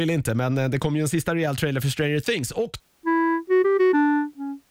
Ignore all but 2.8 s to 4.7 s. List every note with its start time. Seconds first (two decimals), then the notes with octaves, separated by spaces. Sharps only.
3.06 E4
3.50 F#4
3.64 G4
3.79 F#4
3.93 D4
4.37 C#4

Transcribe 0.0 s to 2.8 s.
vill inte, men eh, det kom ju en sista rejäl trailer för Stranger Things och